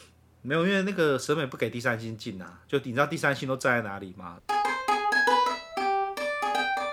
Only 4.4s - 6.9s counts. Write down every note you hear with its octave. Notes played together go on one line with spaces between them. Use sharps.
G#4
C5
G#4
G#5
B4
E5
G4
D5
G#4
G5
D5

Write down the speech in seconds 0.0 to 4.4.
没有，因为那个蛇美不给第三星进啊，就你知道第三星都站在哪里吗？